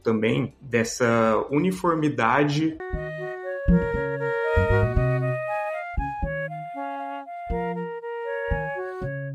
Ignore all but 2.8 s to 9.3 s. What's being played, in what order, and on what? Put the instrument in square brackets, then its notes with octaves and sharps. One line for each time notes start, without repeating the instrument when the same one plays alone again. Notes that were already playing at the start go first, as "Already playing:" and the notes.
Already playing: [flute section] F#4
[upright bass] D#3 [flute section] D#5
[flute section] F#4
C#5
[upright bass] F3 [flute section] A#4
[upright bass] D#3
[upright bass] C#3 [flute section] C#5
[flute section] A#4
D#5
[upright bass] F#2
[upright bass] G#2 [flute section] F#4
[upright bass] A#2
[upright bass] C3 [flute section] D#5
[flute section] D#5
G#5
F5
[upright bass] C#3 [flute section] G#5
[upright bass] D#3 [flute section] C#5
[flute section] F5
C#4
F5
F5
[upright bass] F3 [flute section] A#4
[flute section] A#4
A#4
C#5
[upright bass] D#3 [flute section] G#5
[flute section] F#4
[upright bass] C#3 [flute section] C#5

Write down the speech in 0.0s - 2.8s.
também dessa uniformidade